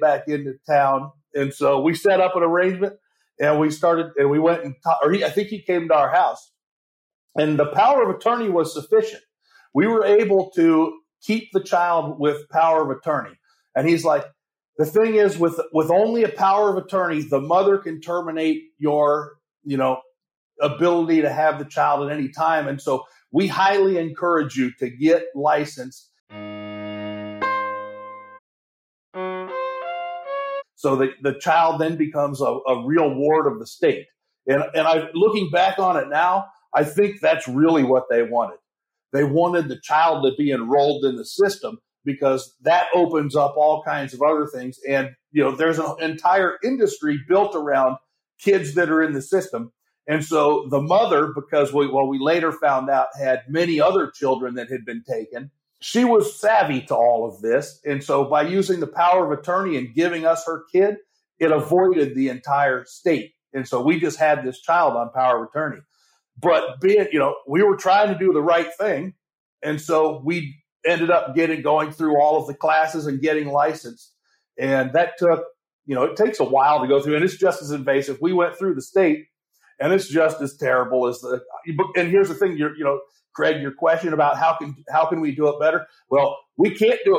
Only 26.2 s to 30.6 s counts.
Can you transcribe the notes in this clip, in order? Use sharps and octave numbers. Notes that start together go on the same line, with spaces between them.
G#2 D#4
C5
F#3
C5
F5
C#5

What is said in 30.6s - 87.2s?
so that the child then becomes a, a real ward of the state. And, and I, looking back on it now, I think that's really what they wanted. They wanted the child to be enrolled in the system because that opens up all kinds of other things. And, you know, there's an entire industry built around kids that are in the system. And so the mother, because we, well, we later found out had many other children that had been taken, she was savvy to all of this. And so by using the power of attorney and giving us her kid, it avoided the entire state. And so we just had this child on power of attorney. But being, you know, we were trying to do the right thing. And so we ended up getting going through all of the classes and getting licensed. And that took, you know, it takes a while to go through and it's just as invasive. We went through the state and it's just as terrible as the, and here's the thing, you're, you know, Craig, your question about how can how can we do it better? Well, we can't do